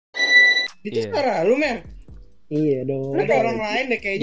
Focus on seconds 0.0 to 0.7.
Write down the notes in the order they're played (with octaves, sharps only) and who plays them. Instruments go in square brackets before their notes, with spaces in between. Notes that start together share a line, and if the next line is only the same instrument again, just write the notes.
[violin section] B6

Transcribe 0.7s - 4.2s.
Itu Iya. suara lu, Mer. iya dong. Ada orang lain deh kayaknya.